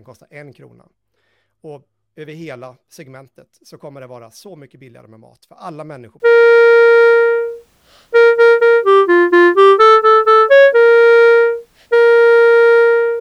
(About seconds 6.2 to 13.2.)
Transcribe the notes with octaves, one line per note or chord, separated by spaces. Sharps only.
A#4
A#4
A#4
A#4
G4
F4
F4
G4
A4
A4
A4
C#5
A#4
A#4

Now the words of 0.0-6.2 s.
kostar en krona. Och över hela segmentet så kommer det vara så mycket billigare med mat för alla människor